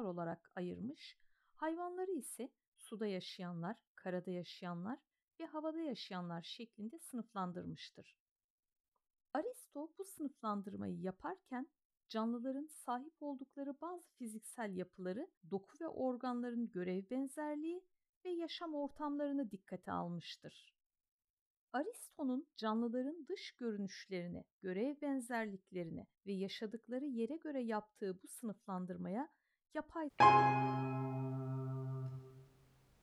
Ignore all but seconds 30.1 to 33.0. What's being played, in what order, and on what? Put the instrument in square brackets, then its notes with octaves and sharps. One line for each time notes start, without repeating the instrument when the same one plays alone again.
[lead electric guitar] C3 [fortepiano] G#5 C6